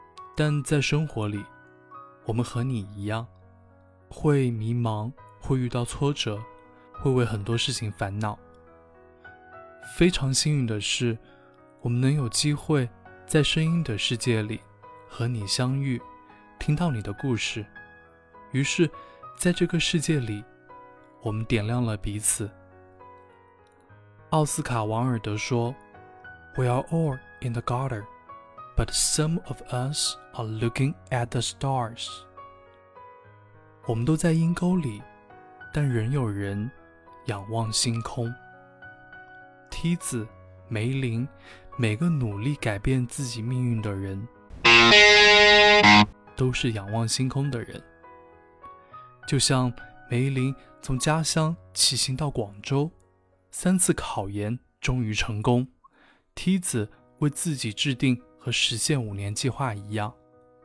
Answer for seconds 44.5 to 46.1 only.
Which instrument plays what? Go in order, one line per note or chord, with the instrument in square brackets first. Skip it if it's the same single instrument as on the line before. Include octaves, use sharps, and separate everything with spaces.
[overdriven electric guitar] A#2
G#3
G#2